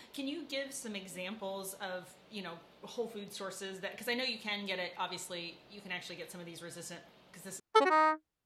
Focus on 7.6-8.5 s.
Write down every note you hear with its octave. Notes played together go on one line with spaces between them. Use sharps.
A4
C#4
F#4
D#4